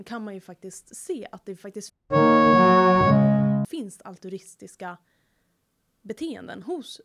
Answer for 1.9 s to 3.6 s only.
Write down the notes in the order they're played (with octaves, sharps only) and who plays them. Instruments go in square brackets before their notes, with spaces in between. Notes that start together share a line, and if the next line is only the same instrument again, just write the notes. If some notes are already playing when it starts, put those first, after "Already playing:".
[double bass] D#3 A#3 [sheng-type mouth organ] C#5
[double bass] F#3
C#3 G#3